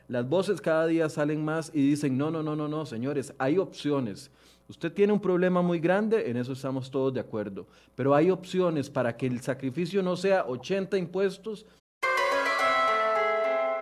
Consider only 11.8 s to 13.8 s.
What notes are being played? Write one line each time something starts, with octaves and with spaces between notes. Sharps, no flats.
F#4 C5 D5
B4 C#5
C#4 C#5 D#5
D5 E5
C4 E5 F#5
A3
G#4
C4